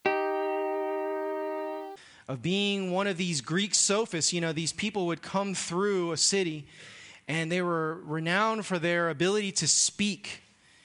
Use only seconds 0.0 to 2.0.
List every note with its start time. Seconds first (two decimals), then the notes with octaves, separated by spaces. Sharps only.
0.06 D#4 G4